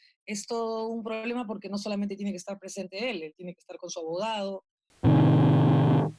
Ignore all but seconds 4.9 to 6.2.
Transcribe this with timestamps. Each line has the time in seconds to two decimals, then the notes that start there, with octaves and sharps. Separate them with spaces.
5.04 A2 C3 D#3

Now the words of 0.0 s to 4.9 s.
es todo un problema porque no solamente tiene que estar presente él, él tiene que estar con su abogado,